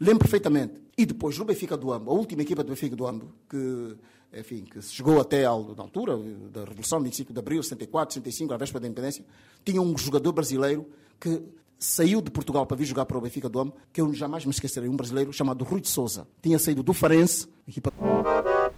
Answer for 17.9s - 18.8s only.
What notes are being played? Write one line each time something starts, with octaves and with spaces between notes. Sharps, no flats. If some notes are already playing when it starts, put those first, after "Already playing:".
G#2 C3 G3 A3
A3 D#4 G4 A#4 C5 D#5
F#4 G4 B4 C#5 D#5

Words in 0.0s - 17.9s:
Lembro perfeitamente. E depois no Benfica do Ambo, a última equipa do Benfica do Ambo, que, enfim, que chegou até à altura da Revolução, 25 de Abril, 64, 65, à véspera da independência, tinha um jogador brasileiro que saiu de Portugal para vir jogar para o Benfica do Ambo, que eu jamais me esquecerei, um brasileiro chamado Rui de Souza. Tinha saído do Farense equipa